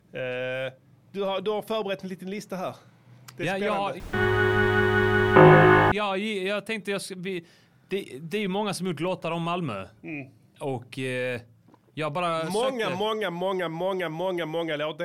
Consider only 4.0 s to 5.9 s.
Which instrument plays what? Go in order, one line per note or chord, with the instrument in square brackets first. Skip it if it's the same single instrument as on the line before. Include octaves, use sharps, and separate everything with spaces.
[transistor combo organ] G#2 F#4
[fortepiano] G#1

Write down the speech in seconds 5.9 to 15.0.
ja, ja, jag tänkte jag ska, vi, det, det är ju många som gjort låtar om Malmö. Och eh, jag bara Mm. Många, sökte, många, många, många, många, många låtar.